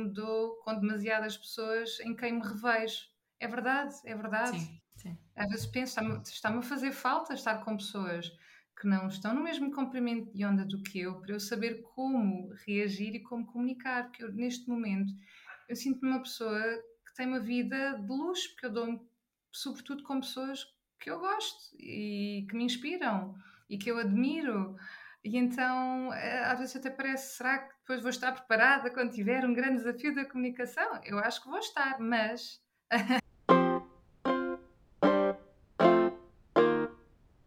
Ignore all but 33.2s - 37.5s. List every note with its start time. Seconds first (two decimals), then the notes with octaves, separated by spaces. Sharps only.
33.49 F3 C4 G4 C5
34.25 C4 F4 C5
35.03 G3 D4 G4 C5
35.80 F3 A3 C4 F4
36.56 D#3 A#3 F4